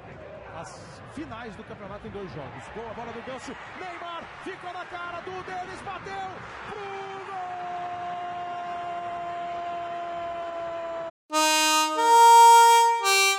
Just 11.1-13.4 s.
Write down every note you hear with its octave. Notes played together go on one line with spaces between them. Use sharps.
D#4
A#4
G4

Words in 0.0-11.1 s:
As finais do campeonato em dois jogos. Boa bola do Ganso. Neymar ficou na cara do Denis, bateu pro gol!